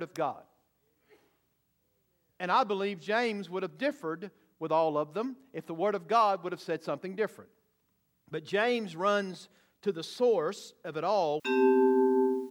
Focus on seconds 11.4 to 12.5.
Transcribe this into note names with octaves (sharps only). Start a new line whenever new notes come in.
B3 C4 G4 A5